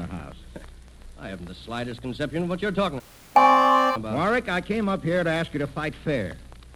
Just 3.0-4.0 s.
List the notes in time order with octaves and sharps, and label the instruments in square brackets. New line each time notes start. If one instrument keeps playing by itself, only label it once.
[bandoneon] C4 D5 [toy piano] G#5 [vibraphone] C6 C#6